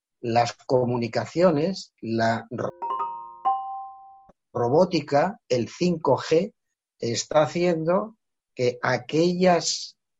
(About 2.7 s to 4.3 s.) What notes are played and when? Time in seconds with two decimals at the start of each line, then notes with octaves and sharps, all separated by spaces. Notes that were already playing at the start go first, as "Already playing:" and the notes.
Already playing: F4 C5
2.82 A#5
2.90 C6
2.99 A#5 D#6
3.45 G5 C6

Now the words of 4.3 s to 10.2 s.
robótica, el 5G, está haciendo que aquellas,